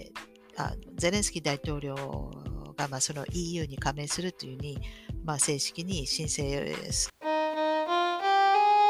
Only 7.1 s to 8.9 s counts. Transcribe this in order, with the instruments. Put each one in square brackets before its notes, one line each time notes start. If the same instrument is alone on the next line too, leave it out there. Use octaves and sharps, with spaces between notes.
[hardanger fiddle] D#4
D#4
F4
G4
G#4